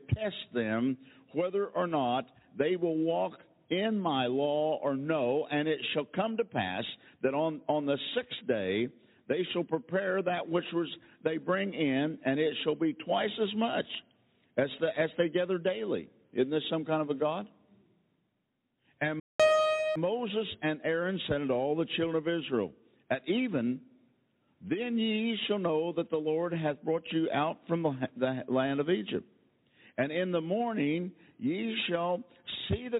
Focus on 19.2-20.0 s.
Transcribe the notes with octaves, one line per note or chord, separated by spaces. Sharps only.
D#5